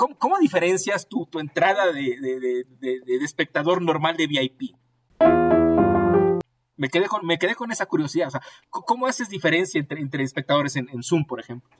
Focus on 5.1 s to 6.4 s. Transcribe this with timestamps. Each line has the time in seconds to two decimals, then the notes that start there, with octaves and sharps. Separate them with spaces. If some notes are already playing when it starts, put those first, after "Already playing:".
5.21 E4
5.25 E2 F4
5.50 E2 E4
5.78 G2 F4
5.95 F4
6.05 F3
6.14 G4